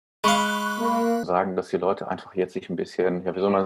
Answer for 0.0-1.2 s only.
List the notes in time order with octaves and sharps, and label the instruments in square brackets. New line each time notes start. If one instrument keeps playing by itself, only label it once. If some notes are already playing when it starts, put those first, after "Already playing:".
[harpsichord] G#3 F5 [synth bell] B5 C#6 F#6
[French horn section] A#3